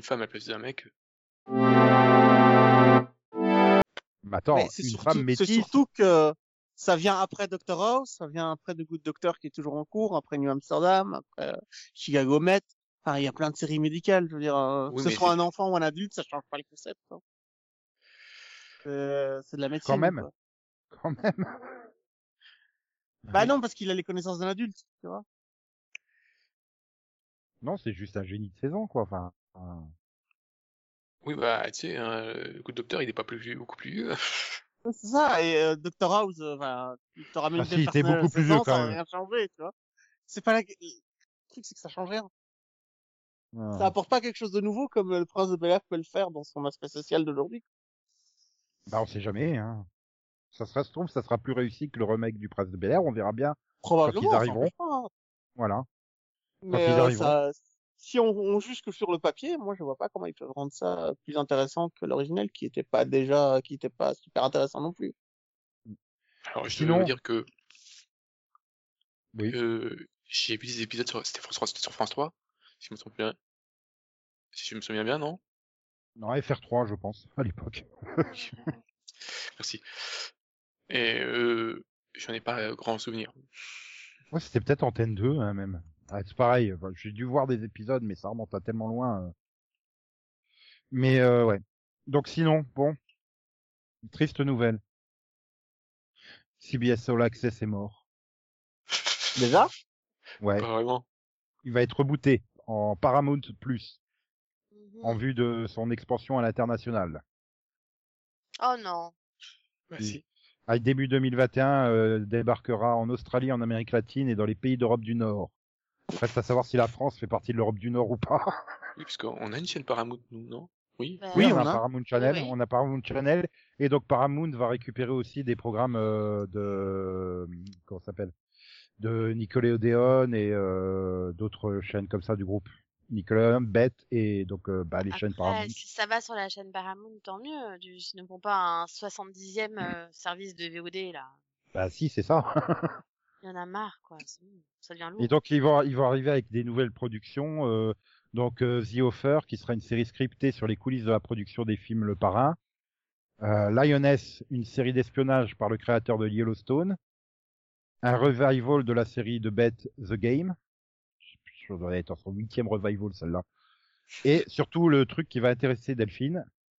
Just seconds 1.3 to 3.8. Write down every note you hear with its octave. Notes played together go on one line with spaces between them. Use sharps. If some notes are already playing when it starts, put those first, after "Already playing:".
B2 A3 C4 G4
G3 B3 E4 A4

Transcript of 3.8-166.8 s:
Mais attends, Mais c'est une surtout, femme c'est métisse. surtout que ça vient après Doctor House, ça vient après The Good Doctor qui est toujours en cours, après New Amsterdam, après euh, Chicago Met. Enfin, il y a plein de séries médicales, je veux dire, euh, Oui, que ce soit c'est- un enfant ou un adulte, ça change pas les concepts. Hein. Euh, c'est de la médecine. Quand même. quoi. Quand même. Bah non, parce qu'il a les connaissances d'un adulte, tu vois. Non, c'est juste un génie de saison, quoi. Enfin. un- Oui bah tu sais, hein, le coup de docteur il est pas plus vieux, beaucoup plus vieux. C'est ça, et euh, Doctor House, euh, enfin, il te ramène Ah des si, personnages beaucoup plus 16 vieux, quand même. rien changer, tu vois. C'est pas la... Le truc, c'est que ça change rien. Ça apporte pas quelque chose de nouveau comme euh, le prince de Bel-Air peut le faire dans son aspect social d'aujourd'hui. Bah on sait jamais. Hein. Ça sera, se trouve, ça sera plus réussi que le remake du Prince de Bel Air. On verra bien. Probablement. ils ça arriveront. hein. Voilà. Mais ils euh, arriveront. ça, si on, on juge que sur le papier, moi je vois pas comment ils peuvent rendre ça plus intéressant que l'original qui était pas déjà, qui était pas super intéressant non plus. Alors je Sinon- dois dire que Oui. euh, j'ai vu des épisodes sur c'était France 3, c'était sur France 3, si je me souviens bien. Si je me souviens bien, non? Non, FR3, je pense, à l'époque. Merci. Et euh, j'en ai pas grand souvenir. Ouais, c'était peut-être Antenne 2, hein, même. Ah, c'est pareil. enfin, J'ai dû voir des épisodes, mais ça remonte à tellement loin. euh. Mais euh, ouais. Donc sinon, bon, triste nouvelle. CBS All Access est mort. Déjà? Ouais. Pas vraiment. Il va être rebooté en Paramount Plus Mhm. en vue de son expansion à l'international. Oh non. Bah, si. À début 2021, euh, débarquera en Australie, en Amérique latine et dans les pays d'Europe du Nord. Reste à savoir si la France fait partie de l'Europe du Nord ou pas. Oui, parce qu'on a une chaîne Paramount, nous, non? Oui. Bah, Oui, on on, a, a. Paramount Channel, Oui. on a Paramount Channel, et donc Paramount va récupérer aussi des programmes euh, de comment ça s'appelle, de Nickelodeon et euh, d'autres chaînes comme ça du groupe Nickelodeon, Bet et donc euh, bah, les chaînes Paramount. si ça va sur la chaîne Paramount, tant mieux. Du, ils ne font pas un 70e euh, service de VOD, là. Bah si, c'est ça. Il y en a marre, quoi. Ça devient lourd. Et donc ils vont ils vont arriver avec des nouvelles productions. euh, donc euh, The Offer, qui sera une série scriptée sur les coulisses de la production des films Le Parrain. Euh, Lioness, une série d'espionnage par le créateur de Yellowstone. Un revival de la série de Beth The Game. Je dois être en son huitième revival celle-là. Et surtout le truc qui va intéresser Delphine,